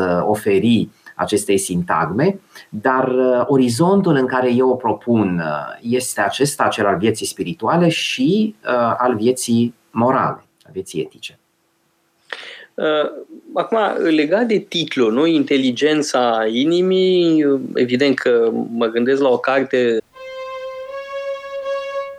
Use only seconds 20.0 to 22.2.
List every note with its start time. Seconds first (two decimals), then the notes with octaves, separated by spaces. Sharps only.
20.16 C5
20.89 C#5
21.63 C#5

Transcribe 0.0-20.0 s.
uh, oferi acestei sintagme, dar orizontul în care eu o propun este acesta, cel al vieții spirituale și al vieții morale, a vieții etice. Uh, acum, legat de titlu, nu? Inteligența inimii, evident că mă gândesc la o carte